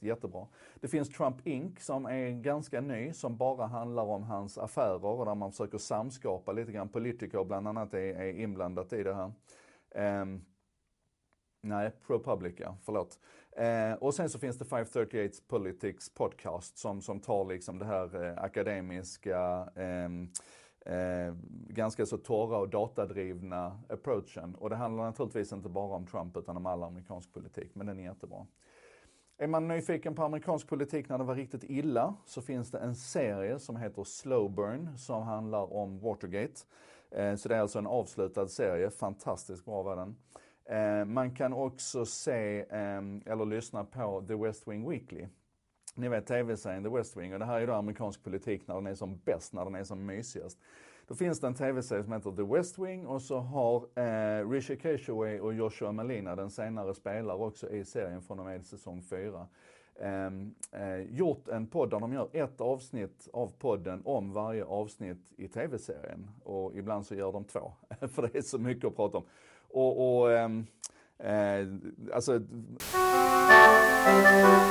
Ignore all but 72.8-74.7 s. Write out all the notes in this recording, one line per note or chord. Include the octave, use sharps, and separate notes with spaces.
F#4
C4
F#4
A3 D5
C4
C4
G3 E5
G3 D5
F#4 B4